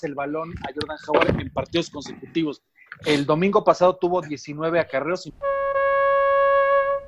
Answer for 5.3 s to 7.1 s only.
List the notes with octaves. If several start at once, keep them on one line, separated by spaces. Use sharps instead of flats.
C#5
C#5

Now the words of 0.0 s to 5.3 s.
el balón a Jordan Howard en partidos consecutivos. El domingo pasado tuvo 19 acarreos, si